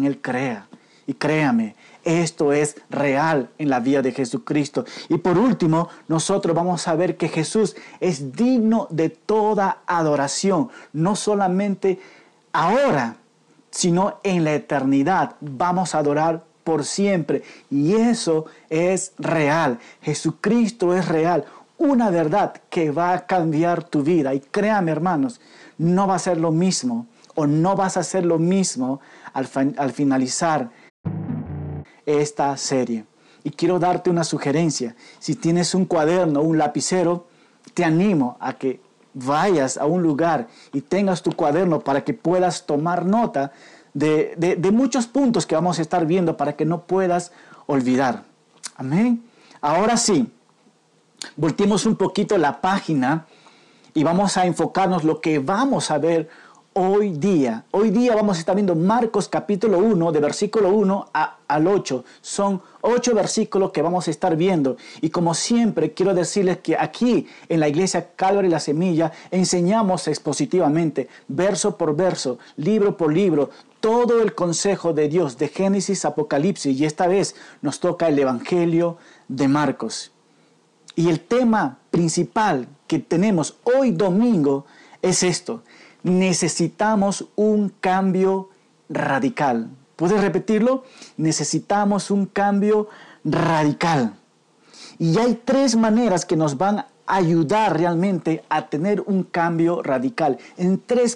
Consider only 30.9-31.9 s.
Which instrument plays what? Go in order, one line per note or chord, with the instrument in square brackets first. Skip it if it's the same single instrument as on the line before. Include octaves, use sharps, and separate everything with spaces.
[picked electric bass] G#2 D#3 E3 F#3
G#2 D#3 A3 B3
F2 D3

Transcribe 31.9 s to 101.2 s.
esta serie. Y quiero darte una sugerencia. Si tienes un cuaderno o un lapicero, te animo a que vayas a un lugar y tengas tu cuaderno para que puedas tomar nota de, de muchos puntos que vamos a estar viendo para que no puedas olvidar. Amén. Ahora sí, volteemos un poquito la página y vamos a enfocarnos lo que vamos a ver hoy día. Hoy día vamos a estar viendo Marcos capítulo 1, de versículo 1 al 8. Son ocho versículos que vamos a estar viendo. Y como siempre, quiero decirles que aquí en la iglesia Calvary la Semilla enseñamos expositivamente, verso por verso, libro por libro, todo el consejo de Dios de Génesis, Apocalipsis. Y esta vez nos toca el Evangelio de Marcos. Y el tema principal que tenemos hoy domingo es esto. Necesitamos un cambio radical. ¿Puedes repetirlo? Necesitamos un cambio radical. Y hay tres maneras que nos van a ayudar realmente a tener un cambio radical. En tres